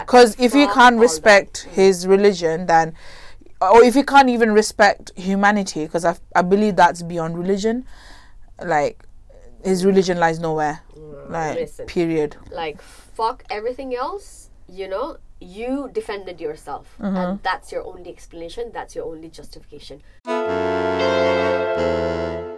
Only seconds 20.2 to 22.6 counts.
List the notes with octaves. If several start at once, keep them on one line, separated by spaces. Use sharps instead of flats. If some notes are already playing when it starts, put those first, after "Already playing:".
B3 F4 A4 E5
F#2
C5
E2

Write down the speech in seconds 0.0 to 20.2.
Because if you Fuck can't all respect his religion then or if you can't even respect humanity because I, I believe that's beyond religion like his religion lies nowhere like listen. period like fuck everything else you know you defended yourself Mm-hmm. and that's your only explanation that's your only justification